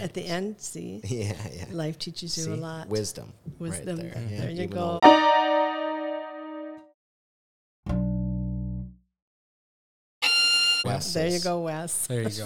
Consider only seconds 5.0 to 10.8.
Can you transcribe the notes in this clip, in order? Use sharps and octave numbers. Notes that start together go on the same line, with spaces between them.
D#4 D5 F#5 A#5
B1 D4
F6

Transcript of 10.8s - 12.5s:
Wes There you go, Wes. There you go.